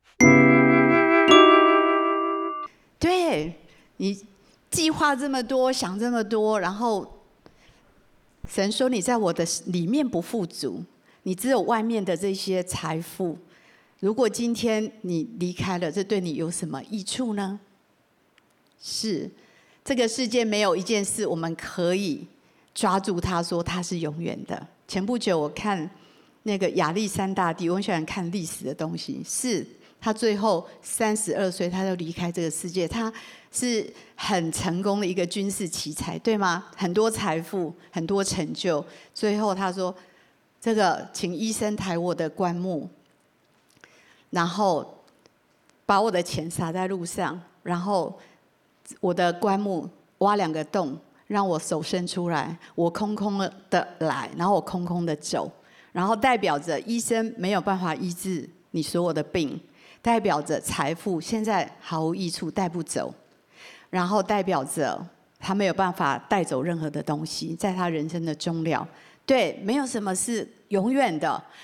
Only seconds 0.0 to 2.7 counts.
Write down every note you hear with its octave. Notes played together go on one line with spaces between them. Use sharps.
C#3 B3 E4 G4 C7
D#4 F#4 D6 F7